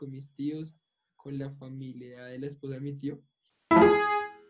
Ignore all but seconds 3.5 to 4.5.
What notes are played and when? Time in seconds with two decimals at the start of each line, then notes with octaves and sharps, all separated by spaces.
3.71 E4
3.76 F3
3.81 G#4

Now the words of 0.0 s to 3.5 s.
con mis tíos, con la familia de la esposa de mi tío.